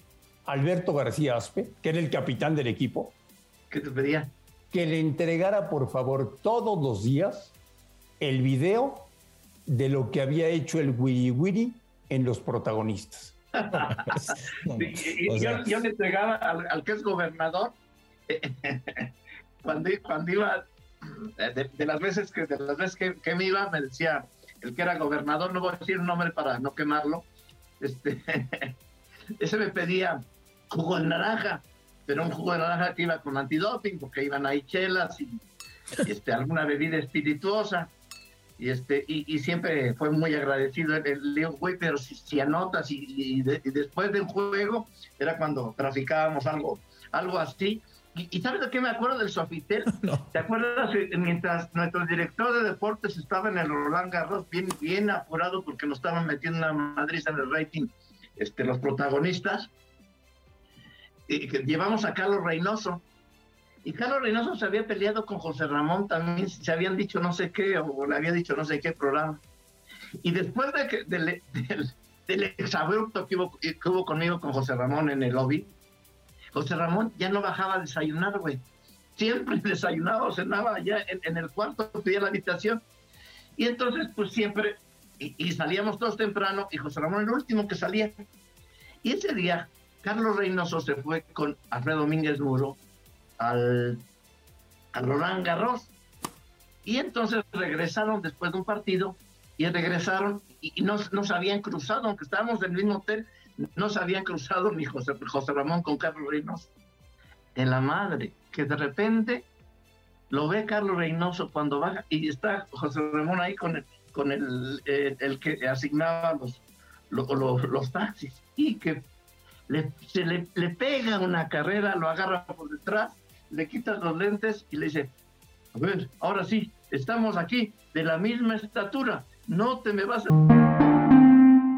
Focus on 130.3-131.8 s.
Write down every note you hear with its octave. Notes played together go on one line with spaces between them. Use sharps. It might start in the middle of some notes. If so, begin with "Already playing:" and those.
Already playing: D#3
A#3
D4
C4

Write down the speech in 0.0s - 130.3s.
Alberto García Aspe, que era el capitán del equipo? ¿Qué te pedía? Que le entregara, por favor, todos los días el video de lo que había hecho el Wiri Wiri en los protagonistas. y, yo, le entregaba al, que es gobernador, cuando, cuando iba, de, las veces que de las veces que, me iba, me decía el que era gobernador, no voy a decir un nombre para no quemarlo, este, ese me pedía jugo de naranja, pero un jugo de naranja que iba con antidoping, porque iban ahí chelas y, y este, alguna bebida espirituosa. Y este y, siempre fue muy agradecido el, León güey pero si, anotas y, después del juego era cuando traficábamos algo algo así. Y, sabes de qué me acuerdo del Sofitel te acuerdas mientras nuestro director de deportes estaba en el Roland Garros bien bien apurado porque nos estaban metiendo una madriza en el rating este los protagonistas llevamos a Carlos Reynoso y Carlos Reynoso se había peleado con José Ramón también, se habían dicho no sé qué, o le había dicho no sé qué programa. Y después de que, del, exabrupto que hubo, conmigo con José Ramón en el lobby, José Ramón ya no bajaba a desayunar, güey. Siempre desayunaba o cenaba allá en, el cuarto, pedía la habitación. Y entonces, pues siempre, y, salíamos todos temprano, y José Ramón el último que salía. Y ese día, Carlos Reynoso se fue con Alfredo Domínguez Muro al, a Roland Garros. Y entonces regresaron después de un partido y regresaron y, no, no habían cruzado, aunque estábamos en el mismo hotel, no se habían cruzado ni José, José Ramón con Carlos Reynoso. En la madre, que de repente lo ve Carlos Reynoso cuando baja y está José Ramón ahí con el, con el, eh, el que asignaba los, los, los, taxis y que le, se le, le, pega una carrera, lo agarra por detrás, le quita los lentes y le dice, a ver, ahora sí, estamos aquí de la misma estatura, no te me vas a